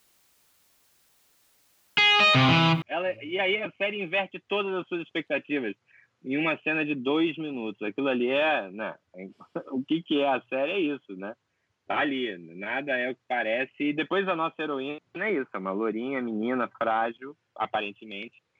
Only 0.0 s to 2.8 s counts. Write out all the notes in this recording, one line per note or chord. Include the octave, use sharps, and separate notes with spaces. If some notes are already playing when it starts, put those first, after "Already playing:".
G#4
D#5
C3
E3